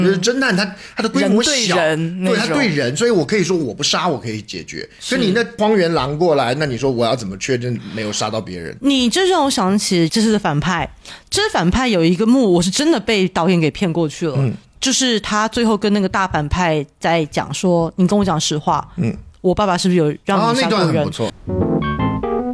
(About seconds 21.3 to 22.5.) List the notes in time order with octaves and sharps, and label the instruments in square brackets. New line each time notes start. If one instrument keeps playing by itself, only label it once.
[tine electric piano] E2 G2 F#3
D#3 F3 A3 C4
D2 C#6 G6
A1 G#3 C4 A5 C6
A#3 G4 G#4
B3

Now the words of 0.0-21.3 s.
就是侦探，他他的规模小，对他对人，所以我可以说我不杀我可以解决。可你那荒原狼过来，那你说我要怎么确认没有杀到别人？你这让我想起这次的反派，这次反派有一个幕，我是真的被导演给骗过去了，嗯就是他最后跟那个大反派在讲说：“你跟我讲实话。”嗯。我爸爸是不是有让你杀过人？